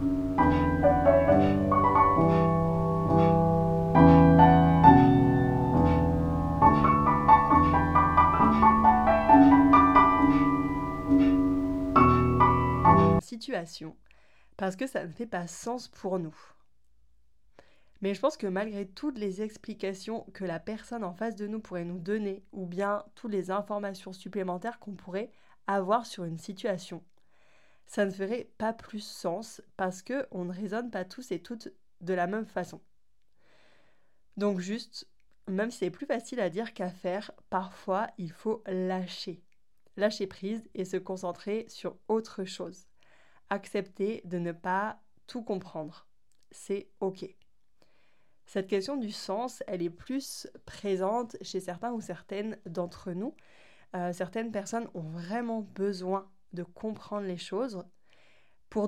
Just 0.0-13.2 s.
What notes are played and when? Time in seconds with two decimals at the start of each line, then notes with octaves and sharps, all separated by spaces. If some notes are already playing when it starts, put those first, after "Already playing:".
Already playing: F#2 D3
0.38 E2 D3 G5 B5
0.83 D5 F#5
1.05 C#5 E5
1.27 G2 D3 D5 F#5
1.71 C#6
1.84 B5
1.95 A5 C#6
2.16 G2 E3
3.06 G2 E3
3.95 E2 C#3 E3 G5 B5
4.39 F#5 A5
4.84 C#2 B2 F#5 A5
5.73 E2 D3
6.62 D2 D3 A5 C#6
6.84 C#6 E6
7.06 B5 D6
7.28 A5 C#6
7.50 E2 D3 A5 C#6
7.73 G5 B5
7.95 B5 D6
8.17 B5 D6
8.34 E6
8.39 D2 D3 B5 D6
8.62 A5 C#6
8.84 F#5 A5
9.07 E5 G5
9.28 F#2 D3 F#5 A5
9.51 G5 B5
9.73 B5 D6
9.95 B5 D6
10.18 F#2 D3
11.07 F#2 D3
11.96 E2 B2 C#6 E6
12.40 B5 D6
12.84 G2 E3 A5 C#6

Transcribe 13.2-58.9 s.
situation parce que ça ne fait pas sens pour nous. Mais je pense que malgré toutes les explications que la personne en face de nous pourrait nous donner, ou bien toutes les informations supplémentaires qu'on pourrait avoir sur une situation, ça ne ferait pas plus sens parce que on ne raisonne pas tous et toutes de la même façon. Donc juste, même si c'est plus facile à dire qu'à faire, parfois il faut lâcher. lâcher prise et se concentrer sur autre chose. Accepter de ne pas tout comprendre. C'est OK. Cette question du sens, elle est plus présente chez certains ou certaines d'entre nous. Euh, certaines personnes ont vraiment besoin de comprendre les choses. Pour